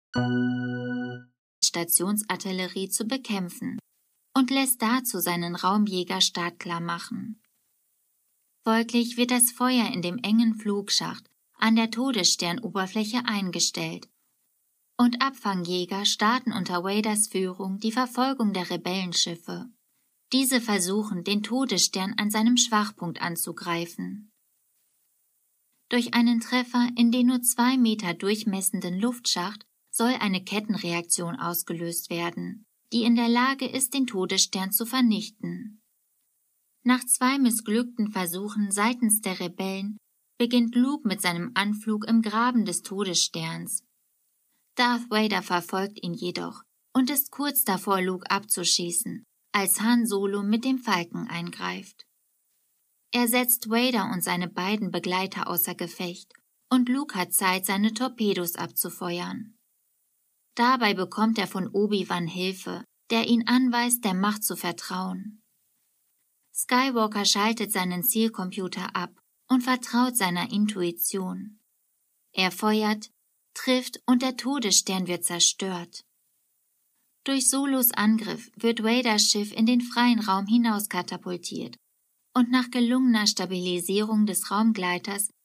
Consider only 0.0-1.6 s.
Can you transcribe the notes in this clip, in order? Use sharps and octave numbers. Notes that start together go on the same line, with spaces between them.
B2 B3 F#6